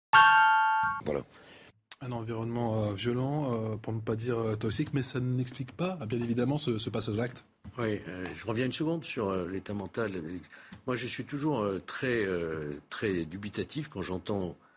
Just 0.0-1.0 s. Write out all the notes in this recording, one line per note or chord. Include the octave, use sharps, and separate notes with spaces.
A5 C#6 F6 G6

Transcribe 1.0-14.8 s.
Voilà un environnement euh, violent, euh, pour ne pas dire euh, toxique, mais ça n'explique pas, bien évidemment, ce, passage d'acte. Oui, je reviens une seconde sur l'état mental. Moi, je suis toujours très, très dubitatif quand j'entends